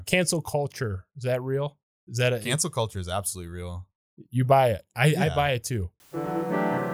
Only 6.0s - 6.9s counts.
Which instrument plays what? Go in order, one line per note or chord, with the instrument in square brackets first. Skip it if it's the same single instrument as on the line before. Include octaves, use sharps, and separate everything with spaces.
[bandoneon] D3 [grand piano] E3
[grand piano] F#3
E3
[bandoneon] F#3 A3 D4 G4
[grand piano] C3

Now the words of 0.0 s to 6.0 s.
Cancel culture. Is that real? Is that a Cancel culture is absolutely real. you buy it? I, I buy it too.